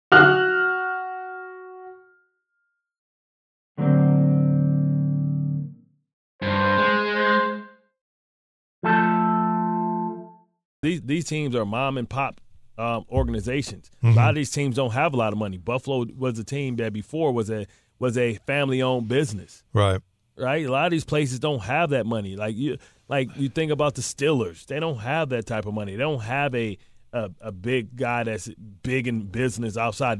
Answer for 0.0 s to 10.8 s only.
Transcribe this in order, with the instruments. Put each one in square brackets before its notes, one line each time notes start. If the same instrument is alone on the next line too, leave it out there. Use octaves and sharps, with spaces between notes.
[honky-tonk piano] F#4 F6 F#6
[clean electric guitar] A2 D3 F#3 A3 A#3 C4
[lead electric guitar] G2 [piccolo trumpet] C5
[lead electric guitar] G#3
[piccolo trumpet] C5
[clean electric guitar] F3 A3 A4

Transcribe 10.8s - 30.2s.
These, these teams are mom and pop um, organizations. A Mhm. lot of these teams don't have a lot of money. Buffalo was a team that before was a was a family owned business. Right. right? A lot of these places don't have that money. Like you, like you think about the Steelers, they don't have that type of money. They don't have a a, a big guy that's big in business outside.